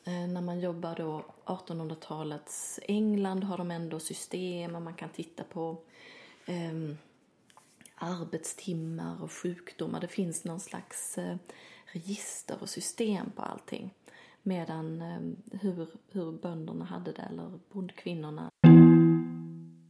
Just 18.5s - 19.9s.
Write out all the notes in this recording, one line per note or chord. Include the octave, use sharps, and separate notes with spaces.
E3 B3 E4